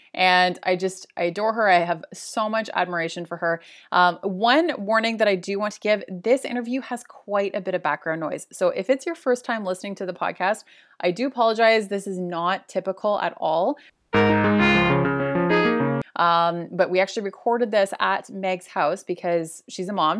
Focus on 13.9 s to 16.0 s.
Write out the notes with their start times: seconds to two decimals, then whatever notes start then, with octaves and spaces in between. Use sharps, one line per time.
14.14 G#2 A#4
14.29 D#4
14.44 G#3
14.59 C#2 F4
14.75 F3
14.90 C#3
15.05 C#3
15.20 C#4
15.35 F3
15.50 D#4 G#4
15.65 A#3
15.80 C#3